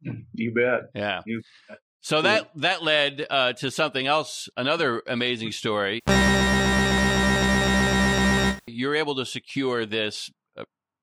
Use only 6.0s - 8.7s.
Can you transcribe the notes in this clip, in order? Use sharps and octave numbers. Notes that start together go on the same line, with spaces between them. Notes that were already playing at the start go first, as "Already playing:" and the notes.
C2 G3 A#6